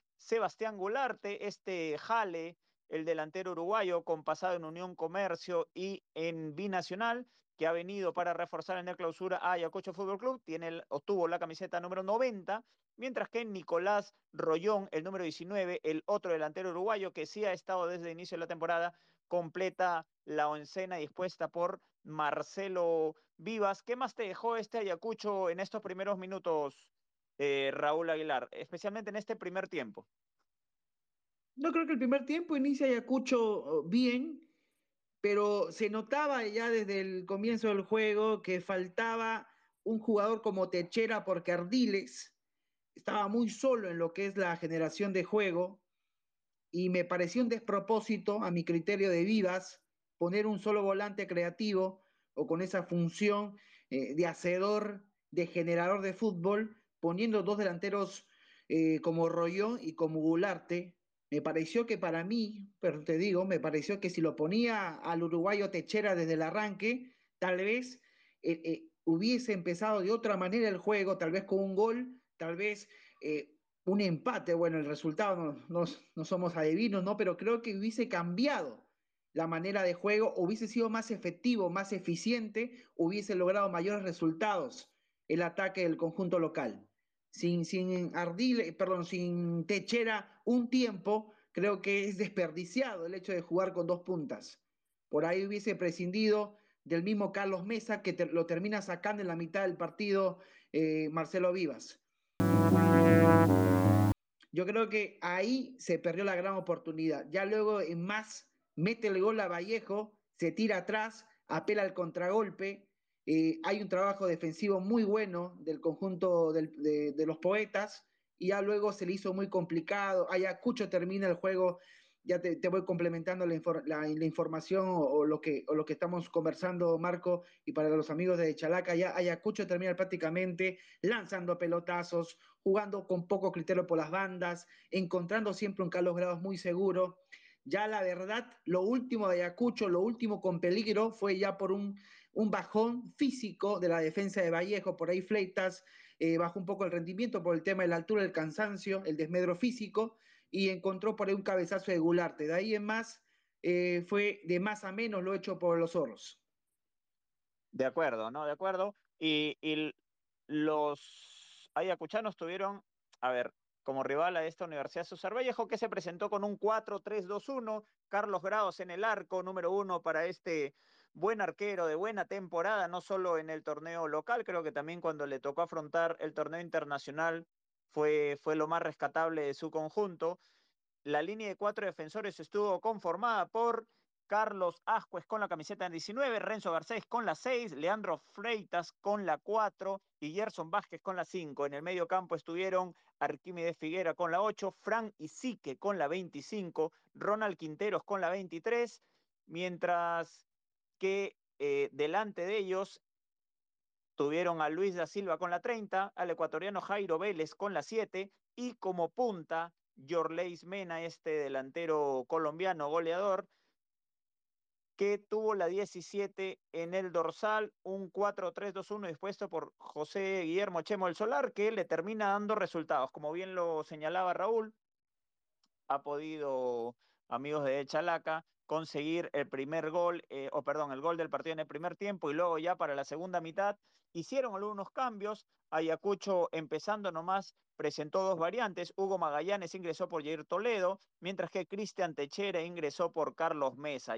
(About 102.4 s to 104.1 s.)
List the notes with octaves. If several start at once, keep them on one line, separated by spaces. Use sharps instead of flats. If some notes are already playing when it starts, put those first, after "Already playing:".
Already playing: G#2 E3 F#3 C#4
G#2
E3 F#3
C#4
G#2
G#2
F#2 C#4
C#4
G#2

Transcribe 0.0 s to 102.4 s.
Sebastián Gularte, este Jale, el delantero uruguayo con pasado en Unión Comercio y en Binacional, que ha venido para reforzar en el clausura a Ayacucho Fútbol Club, tiene obtuvo la camiseta número 90, mientras que Nicolás Rollón, el número 19, el otro delantero uruguayo que sí ha estado desde el inicio de la temporada, completa la oncena dispuesta por Marcelo Vivas. ¿Qué más te dejó este Ayacucho en estos primeros minutos, eh, Raúl Aguilar, especialmente en este primer tiempo? No creo que el primer tiempo inicia Ayacucho oh, bien, pero se notaba ya desde el comienzo del juego que faltaba un jugador como Techera porque Ardiles estaba muy solo en lo que es la generación de juego y me pareció un despropósito a mi criterio de Vivas poner un solo volante creativo o con esa función eh, de hacedor, de generador de fútbol, poniendo dos delanteros eh, como Rollón y como Gularte, me pareció que para mí, pero te digo, me pareció que si lo ponía al uruguayo Techera desde el arranque, tal vez eh, eh, hubiese empezado de otra manera el juego, tal vez con un gol, tal vez eh, un empate. Bueno, el resultado no, no, somos adivinos, ¿no? Pero creo que hubiese cambiado la manera de juego, hubiese sido más efectivo, más eficiente, hubiese logrado mayores resultados el ataque del conjunto local sin, sin Ardil, perdón, sin Techera un tiempo, creo que es desperdiciado el hecho de jugar con dos puntas. Por ahí hubiese prescindido del mismo Carlos Mesa, que lo termina sacando en la mitad del partido eh, Marcelo Vivas.